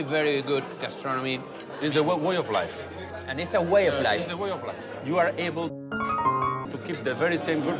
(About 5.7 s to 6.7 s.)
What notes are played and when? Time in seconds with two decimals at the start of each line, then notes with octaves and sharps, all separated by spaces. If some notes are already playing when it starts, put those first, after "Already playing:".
Already playing: C#3
5.91 A3 F6
6.00 C#6
6.09 D#6
6.18 A#5
6.25 C3 C6
6.42 C#6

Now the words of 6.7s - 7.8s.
to keep the very same group